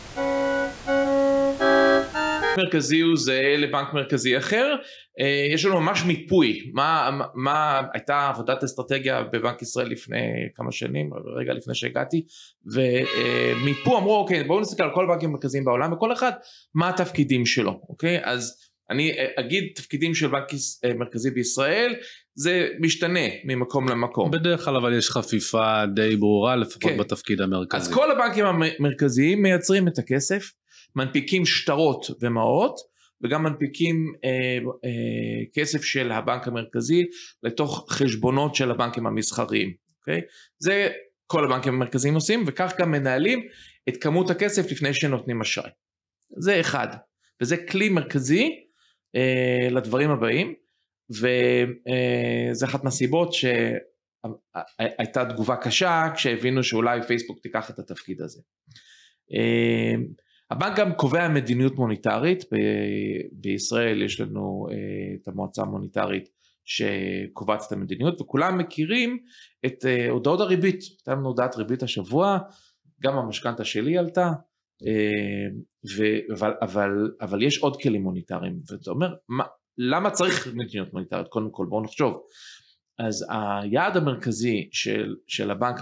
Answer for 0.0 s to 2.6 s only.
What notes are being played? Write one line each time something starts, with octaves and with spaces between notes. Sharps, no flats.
C#4 B4 F#5
C#4 F#5
C#4
C#4 E4 G4 G#5
D#4 A5 F6
G#4 A#4 G5 G#5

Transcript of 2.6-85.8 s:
מרכזי הוא זהה לבנק מרכזי אחר, אה, יש לנו ממש מיפוי, מה, מה הייתה עבודת אסטרטגיה בבנק ישראל לפני כמה שנים, רגע לפני שהגעתי, ומיפו אמרו אוקיי בואו נסתכל על כל הבנקים המרכזיים בעולם וכל אחד מה התפקידים שלו, אוקיי, אז אני אגיד תפקידים של בנק אה, מרכזי בישראל זה משתנה ממקום למקום. בדרך כלל אבל יש חפיפה די ברורה לפחות כן. בתפקיד המרכזי. אז כל הבנקים המרכזיים מייצרים את הכסף, מנפיקים שטרות ומעות וגם מנפיקים אה, אה, כסף של הבנק המרכזי לתוך חשבונות של הבנקים המסחריים. אוקיי? זה כל הבנקים המרכזיים עושים וכך גם מנהלים את כמות הכסף לפני שנותנים אשראי. זה אחד. וזה כלי מרכזי אה, לדברים הבאים וזה אחת מהסיבות שהייתה תגובה קשה כשהבינו שאולי פייסבוק תיקח את התפקיד הזה. אה, הבנק גם קובע מדיניות מוניטרית, ב- בישראל יש לנו uh, את המועצה המוניטרית שקובעת את המדיניות וכולם מכירים את uh, הודעות הריבית, הייתה לנו הודעת ריבית השבוע גם המשכנתה שלי עלתה, ו, אבל, אבל, אבל יש עוד כלים מוניטריים, ואתה אומר, מה, למה צריך מדיניות מוניטרית? קודם כל בואו נחשוב. אז היעד המרכזי של, של הבנק